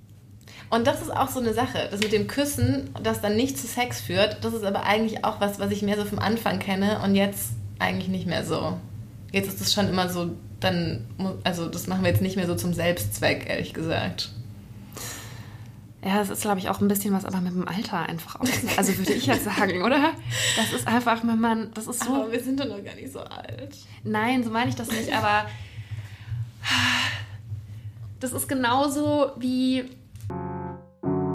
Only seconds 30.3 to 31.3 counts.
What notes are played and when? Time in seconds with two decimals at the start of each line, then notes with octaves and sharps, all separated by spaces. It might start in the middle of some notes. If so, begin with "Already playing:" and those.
Already playing: F2 C#3 F#3
31.03 F#2 D3 F#3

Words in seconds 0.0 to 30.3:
Und das ist auch so eine Sache, das mit dem Küssen, das dann nicht zu Sex führt, das ist aber eigentlich auch was, was ich mehr so vom Anfang kenne und jetzt eigentlich nicht mehr so. Jetzt ist es schon immer so dann, also das machen wir jetzt nicht mehr so zum Selbstzweck, ehrlich gesagt. Ja, das ist, glaube ich, auch ein bisschen was, aber mit dem Alter einfach auch. Also würde ich jetzt sagen, oder? Das ist einfach, wenn man, das ist so. Aber wir sind doch noch gar nicht so alt. Nein, so meine ich das nicht, aber das ist genauso wie,